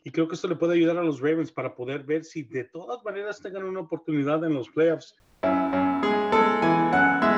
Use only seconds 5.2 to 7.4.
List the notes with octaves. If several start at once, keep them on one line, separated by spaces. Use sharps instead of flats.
F#2 E4
F#2
G#3 G#4
G#3 A4
E3 G#5
F#2 F#5
G#3 E5